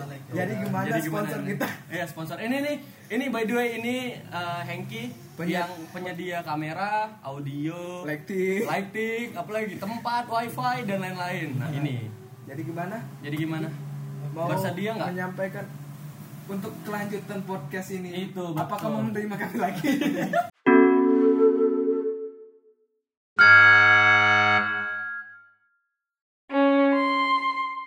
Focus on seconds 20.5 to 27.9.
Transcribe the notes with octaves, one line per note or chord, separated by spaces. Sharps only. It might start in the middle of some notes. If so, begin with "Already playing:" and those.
B3 C#4 F#4 A4
G#2 F#5 F6 G#6
C#4
C6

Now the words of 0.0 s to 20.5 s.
jadi gimana Jadi sponsor kita? Iya, sponsor. Ini nih, ini by the way ini uh, Hengki Penye- yang penyedia kamera, audio, Lighting. lighting, apalagi tempat, wifi dan lain-lain. Nah, ini. Jadi gimana? Jadi gimana? Mau Bersedia nggak? menyampaikan untuk kelanjutan podcast ini? Itu, Apakah betul. mau menerima kami lagi?